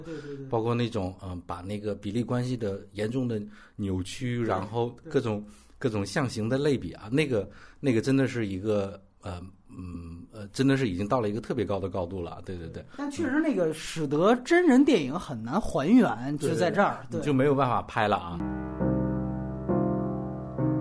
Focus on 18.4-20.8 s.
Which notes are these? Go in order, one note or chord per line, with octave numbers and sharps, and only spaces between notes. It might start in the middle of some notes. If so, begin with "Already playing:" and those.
Already playing: C2 C3 D#3 D#4
C2 C3 D#3
C2 C3 D#3 F4
C3 D#3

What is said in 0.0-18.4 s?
对对对。包括那种嗯，把那个比例关系的严重的扭曲，然后各种。各种象形的类比啊，那个那个真的是一个呃嗯呃，真的是已经到了一个特别高的高度了，对对对。但确实那个使得真人电影很难还原，就在这儿，就没有办法拍了啊。